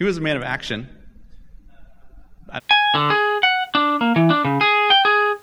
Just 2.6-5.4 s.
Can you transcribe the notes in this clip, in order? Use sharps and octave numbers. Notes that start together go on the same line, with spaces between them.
G#5
D3
G#4
F#5
D4
A#3
E3
D4
C#3
G#4
G5
G#4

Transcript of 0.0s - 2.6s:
was a man of action. I